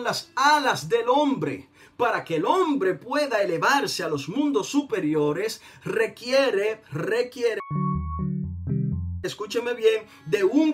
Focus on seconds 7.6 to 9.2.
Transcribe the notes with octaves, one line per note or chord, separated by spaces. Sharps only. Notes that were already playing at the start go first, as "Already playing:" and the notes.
Already playing: C#6
D3 F#3
D#2
D3 F#3
F2
C3 D#3 G3
F2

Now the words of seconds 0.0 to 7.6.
las alas del hombre para que el hombre pueda elevarse a los mundos superiores, requiere, requiere,